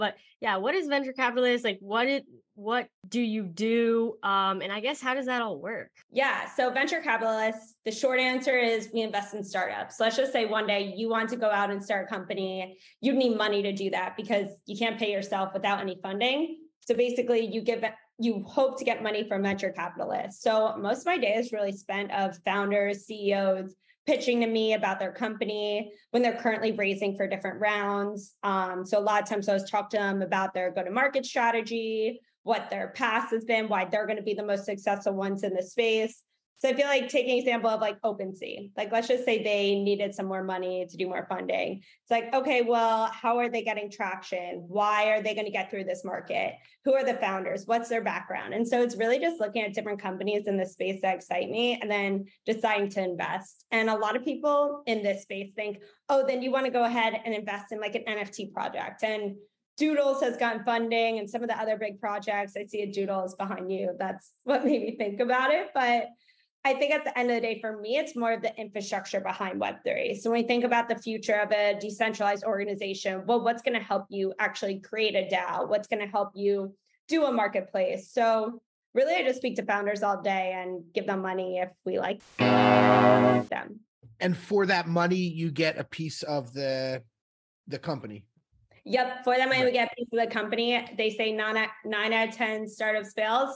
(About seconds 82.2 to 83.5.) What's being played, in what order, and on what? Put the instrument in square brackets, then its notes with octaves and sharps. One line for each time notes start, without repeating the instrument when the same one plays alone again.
[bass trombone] G#2 [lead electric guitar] B2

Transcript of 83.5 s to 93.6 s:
them. And for that money, you get a piece of the the company. Yep. For them, I would get a piece of the company. They say nine, nine out of 10 startups fail.